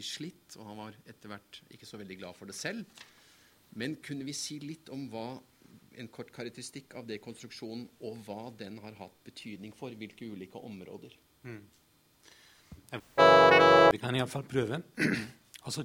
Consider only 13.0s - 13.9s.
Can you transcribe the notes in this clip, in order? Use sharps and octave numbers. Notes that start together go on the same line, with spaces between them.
F#2 C#3 E3 E4
F#4
E4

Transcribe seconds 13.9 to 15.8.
vi kan iallfall prøve. altså,